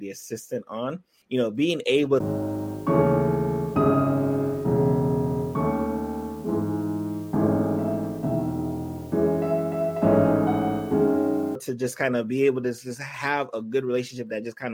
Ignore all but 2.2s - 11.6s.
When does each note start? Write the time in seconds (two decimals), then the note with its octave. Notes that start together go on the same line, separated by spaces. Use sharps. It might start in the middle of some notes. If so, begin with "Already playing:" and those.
Already playing: G#1 G#2 D#3 F#3
2.87 D#2 C#3 E3 A3 C#4 C#6
3.76 G#1 F#2 C#3 G#3 C#4 D#6
4.65 E1 E2 C#3
5.55 D#2 D#3 A3 C#4 C#6
6.44 G#2 E3 G#3
7.33 G#1 G#2 E3 A3 C#4
7.79 E5
8.23 E1 E2 D#3 E5
9.12 F#2 E3 G#3
9.42 E5
9.72 E5
9.96 E5
10.02 A1 G#2 E3 A3 C#4 D#5
10.47 F#5
10.91 F#2 D#3 G#3 C#4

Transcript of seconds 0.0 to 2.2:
the assistant on you know being able